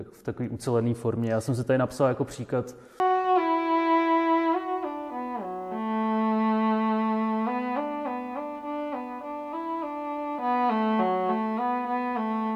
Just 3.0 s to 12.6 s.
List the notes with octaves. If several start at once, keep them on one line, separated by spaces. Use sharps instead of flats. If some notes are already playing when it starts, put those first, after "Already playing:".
Already playing: F#4
E4
F#4
D4
B3
F#3
A3
B3
D4
B3
D4
D4
B3
D4
E4
D4
B3
A3
F#3
A3
B3
B3
A3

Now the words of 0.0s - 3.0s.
v takové ucelené formě. Já jsem se tady napsal jako příklad